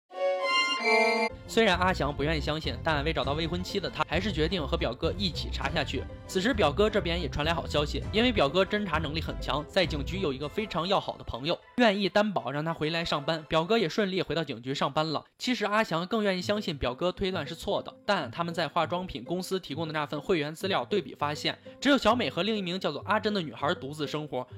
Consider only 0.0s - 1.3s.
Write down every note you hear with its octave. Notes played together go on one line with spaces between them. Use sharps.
F#4 C#5
C6 F6
A3 A#3 C7 D7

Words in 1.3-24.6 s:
虽然阿祥不愿意相信，但未找到未婚妻的他，还是决定和表哥一起查下去。此时表哥这边也传来好消息，因为表哥侦查能力很强，在警局有一个非常要好的朋友，愿意担保让他回来上班。表哥也顺利回到警局上班了。其实阿祥更愿意相信表哥推断是错的，但他们在化妆品公司提供的那份会员资料对比发现，只有小美和另一名叫做阿珍的女孩独自生活。